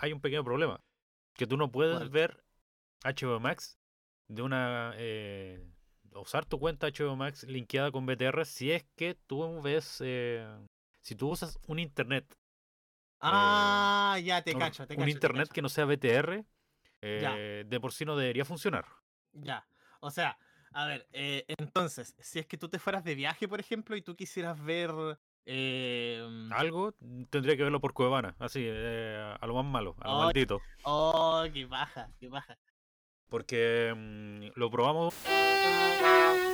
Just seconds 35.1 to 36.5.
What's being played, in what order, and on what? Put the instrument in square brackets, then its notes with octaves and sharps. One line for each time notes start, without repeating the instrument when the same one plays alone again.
[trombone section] E3 [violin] G4
[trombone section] F3
[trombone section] E3 [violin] F#4